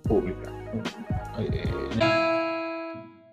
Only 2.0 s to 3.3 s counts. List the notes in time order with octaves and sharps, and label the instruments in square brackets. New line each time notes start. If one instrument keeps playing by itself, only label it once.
[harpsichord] E4 F5 G#5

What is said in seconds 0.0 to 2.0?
públicas. Eh, en